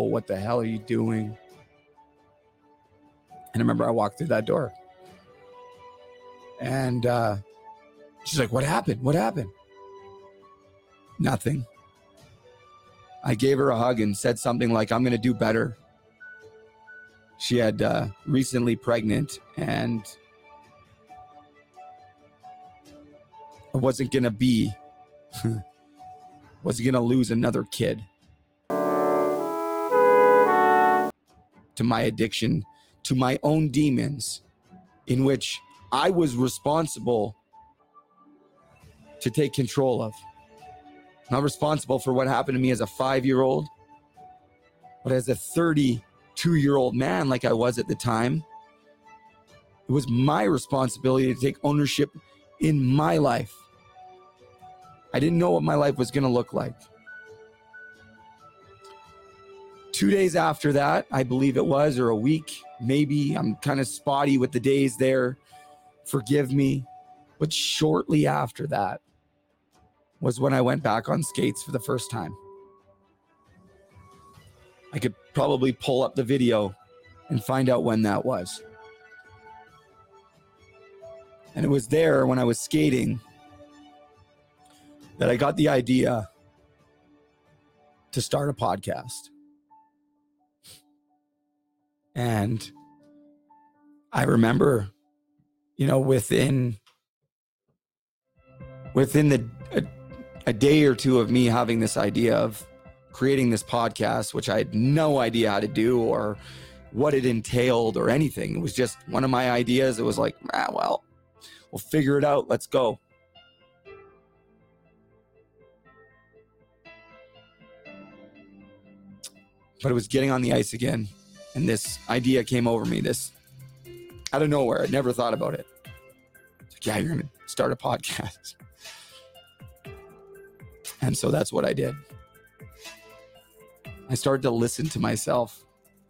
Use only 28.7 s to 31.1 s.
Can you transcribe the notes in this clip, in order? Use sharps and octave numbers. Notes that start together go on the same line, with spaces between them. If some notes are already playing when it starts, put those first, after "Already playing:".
Already playing: F#2 D3 F#3 A3
D4 F#4
E4 G#4
F#2 D3 A3 G#4 B4
F#4 A4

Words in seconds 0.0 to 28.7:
What the hell are you doing? And I remember I walked through that door. And uh, she's like, What happened? What happened? Nothing. I gave her a hug and said something like, I'm going to do better. She had uh, recently pregnant and I wasn't going to be was going to lose another kid